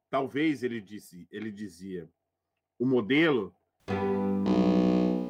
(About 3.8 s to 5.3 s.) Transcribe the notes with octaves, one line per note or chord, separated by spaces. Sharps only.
G2 B3 G4
B1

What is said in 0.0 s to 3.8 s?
talvez ele disse, ele dizia, o modelo